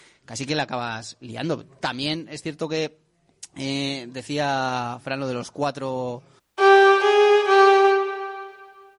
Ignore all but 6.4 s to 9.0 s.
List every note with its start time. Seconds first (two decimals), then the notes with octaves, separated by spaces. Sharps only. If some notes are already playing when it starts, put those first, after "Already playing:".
6.60 G4
7.04 G#4
7.48 G4